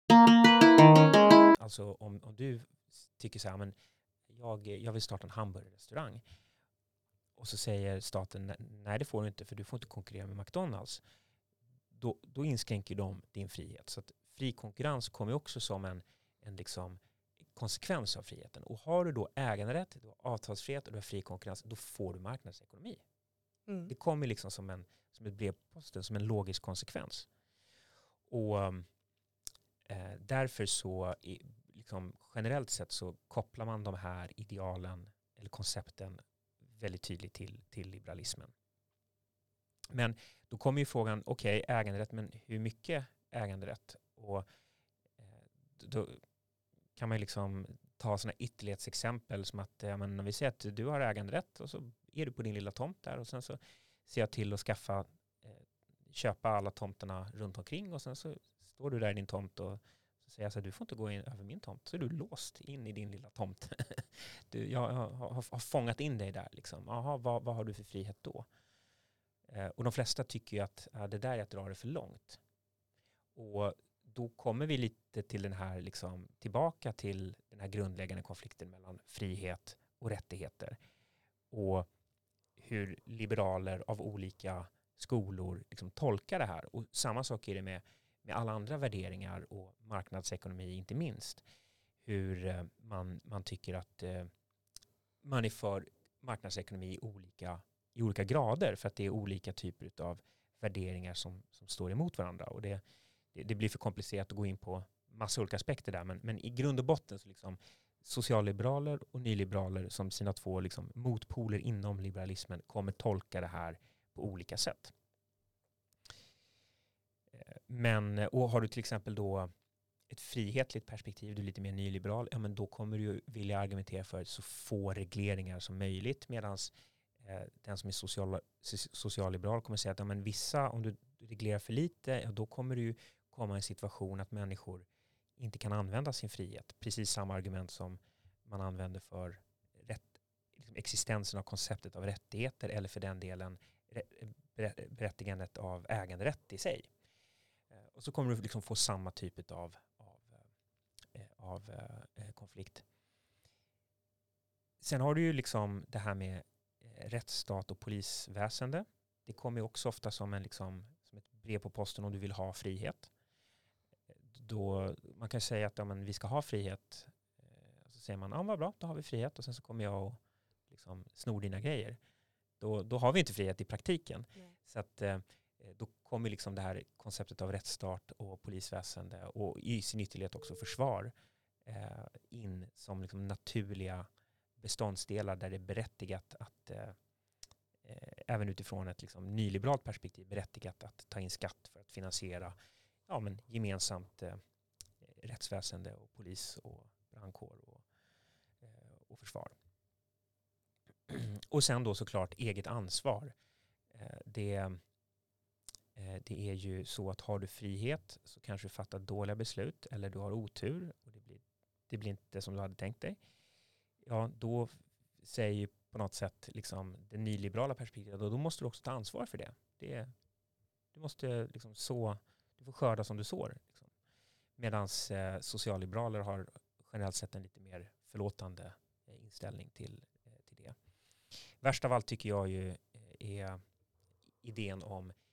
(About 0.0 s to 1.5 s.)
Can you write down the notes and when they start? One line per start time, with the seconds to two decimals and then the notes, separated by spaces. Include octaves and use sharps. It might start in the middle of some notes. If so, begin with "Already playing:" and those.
0.10 A#3
0.27 A#3
0.44 B4
0.61 E4
0.78 D#3
0.95 C#4
1.13 G#3
1.31 E4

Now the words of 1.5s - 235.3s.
Alltså om, om du tycker så här, men jag, jag vill starta en hamburgerrestaurang. Och så säger staten, nej det får du inte för du får inte konkurrera med McDonalds. Då, då inskränker de din frihet. Så fri konkurrens kommer också som en, en liksom konsekvens av friheten. Och har du då äganderätt, du har avtalsfrihet och du har fri konkurrens, då får du marknadsekonomi. Mm. Det kommer liksom som, en, som ett brev på posten, som en logisk konsekvens. Och eh, därför så, i, liksom, generellt sett så kopplar man de här idealen eller koncepten väldigt tydligt till, till liberalismen. Men då kommer ju frågan, okej, okay, äganderätt, men hur mycket äganderätt? Och eh, då kan man liksom ta sådana ytterlighetsexempel som att ja, men vi säger att du har äganderätt och så är du på din lilla tomt där och sen så ser jag till att skaffa, eh, köpa alla tomterna runt omkring och sen så står du där i din tomt och så säger jag så här, du får inte gå in över min tomt. Så är du låst in i din lilla tomt. du, jag har, har, har, fångat in dig där. Liksom. Jaha, vad, vad har du för frihet då? Eh, och de flesta tycker ju att ja, det där är att dra det för långt. Och då kommer vi lite till den här, liksom, tillbaka till den här grundläggande konflikten mellan frihet och rättigheter. Och hur liberaler av olika skolor liksom tolkar det här. Och samma sak är det med, med alla andra värderingar och marknadsekonomi inte minst. hur eh, man, man tycker att eh, man är för marknadsekonomi i olika, i olika grader för att det är olika typer av värderingar som, som står emot varandra. Och det, det, det, blir för komplicerat att gå in på massa olika aspekter där, men, men i grund och botten så liksom socialliberaler och nyliberaler som sina två liksom motpoler inom liberalismen kommer tolka det här på olika sätt. Eh, men och har du till exempel då ett frihetligt perspektiv, du är lite mer nyliberal, ja men då kommer du vilja argumentera för så få regleringar som möjligt medan eh, den som är social, socialliberal kommer säga att ja, men vissa, om du reglerar för lite, ja, då kommer du komma i en situation att människor inte kan använda sin frihet. Precis samma argument som man använder för rätt, liksom existensen av konceptet av rättigheter eller för den delen berättigandet av äganderätt i sig. Eh, och så kommer du liksom få samma typ av, av, eh, av eh, konflikt. Sen har du ju liksom det här med rättsstat och polisväsende. Det kommer också ofta som, en liksom, som ett brev på posten om du vill ha frihet då man kan säga att ja, men vi ska ha frihet. Eh, så säger man, ja vad bra, då har vi frihet och sen så kommer jag och liksom snor dina grejer. Då, då har vi inte frihet i praktiken. Nej. Så att eh, då kommer liksom det här konceptet av rättsstat och polisväsende och i sin ytterlighet också försvar eh, in som liksom naturliga beståndsdelar där det är berättigat att eh, även utifrån ett liksom nyliberalt perspektiv berättigat att ta in skatt för att finansiera ja, men gemensamt eh, rättsväsende och polis och brandkår och, eh, och försvar. Och sen då såklart eget ansvar. Eh, det, eh, det är ju så att har du frihet så kanske du fattar dåliga beslut eller du har otur och det blir, det blir inte som du hade tänkt dig. Ja, då säger ju på något sätt liksom det nyliberala perspektivet och då måste du också ta ansvar för det. det du måste liksom så du får skörda som du sår. Liksom. Medan eh, socialliberaler har generellt sett en lite mer förlåtande eh, inställning till, eh, till det. Värst av allt tycker jag ju eh, är idén om